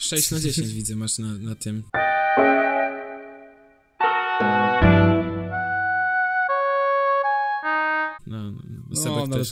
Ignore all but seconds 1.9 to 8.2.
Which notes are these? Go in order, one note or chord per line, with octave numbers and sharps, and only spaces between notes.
D#5 G5 F#6 A6
C#4 G#4 E5
F#4 A#4 A5
G#2 B2
G2 F3 D4 E4
F#5
C#5
G#5
D#4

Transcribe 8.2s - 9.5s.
Na, na No, Sebek nawet też.